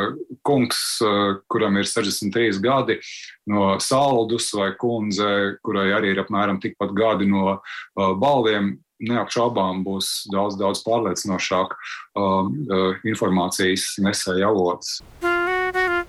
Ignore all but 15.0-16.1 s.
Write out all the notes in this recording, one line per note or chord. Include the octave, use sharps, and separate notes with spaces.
F4
F#4
F#4
F4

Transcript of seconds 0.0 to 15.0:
kungs, uh, kuram ir 63 gadi, no Saldus vai kundze, kurai arī ir apmēram tikpat gadi no uh, balviem, neapšaubām būs daudz, daudz pārliecinošāk uh, uh, informācijas nesēja avots.